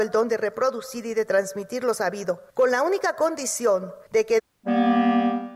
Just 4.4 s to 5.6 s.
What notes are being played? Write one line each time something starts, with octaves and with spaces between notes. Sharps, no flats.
G3 A#3 B3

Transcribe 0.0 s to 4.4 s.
el don de reproducir y de transmitir lo sabido, con la única condición de que